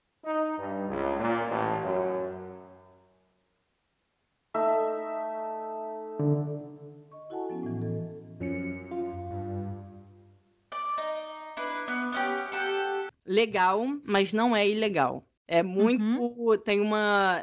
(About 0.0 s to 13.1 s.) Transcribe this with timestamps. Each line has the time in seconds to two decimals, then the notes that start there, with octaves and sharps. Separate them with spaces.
0.25 D#4
0.57 G2
0.89 C#2
1.18 A#2
1.49 A1
1.83 F#2
4.54 A3 D#4 E5
6.19 D3
7.12 D#5 C#6
7.30 E4 F#4 A4 F#5 G#5 A5
7.50 F3 B3 C#4
7.63 A2 E3
7.82 A4 D#5
8.40 F#2 F3 C#4 C#7
8.91 F4
9.30 G2
10.72 D5
10.98 D#4
11.57 D4 E4 B4
11.88 B3
12.12 B3 C#4 G4
12.52 G4 A4 F#5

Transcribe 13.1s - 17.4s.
legal, mas não é ilegal. É muito. Uhum. Tem uma.